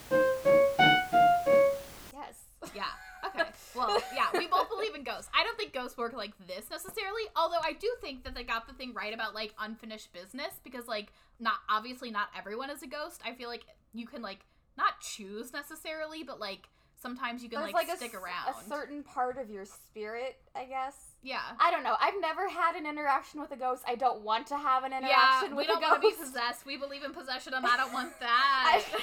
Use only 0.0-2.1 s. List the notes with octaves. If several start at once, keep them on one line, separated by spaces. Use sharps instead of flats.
C5
C#5
F#5
F5
C#5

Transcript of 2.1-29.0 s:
Yes. Yeah. Okay. Well, yeah, we both believe in ghosts. I don't think ghosts work like this necessarily, although I do think that they got the thing right about like unfinished business because like not obviously not everyone is a ghost. I feel like you can like not choose necessarily, but like sometimes you can There's like, like, stick a, around. a certain part of your spirit, I guess. Yeah. I don't know. I've never had an interaction with a ghost. I don't want to have an interaction Yeah, interaction we don't a want to be possessed. We believe in possession, and I don't want that.